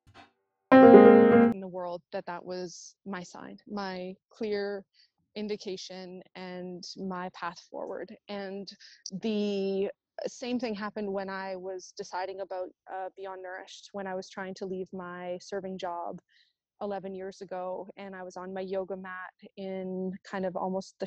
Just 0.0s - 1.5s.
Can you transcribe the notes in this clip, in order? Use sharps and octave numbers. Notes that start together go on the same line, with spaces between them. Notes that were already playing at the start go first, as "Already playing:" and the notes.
C4
A#3
G#3
A#3
A#3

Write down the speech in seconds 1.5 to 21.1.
in the world that that was my sign my clear indication and my path forward and the same thing happened when i was deciding about uh, beyond nourished when i was trying to leave my serving job 11 years ago and i was on my yoga mat in kind of almost the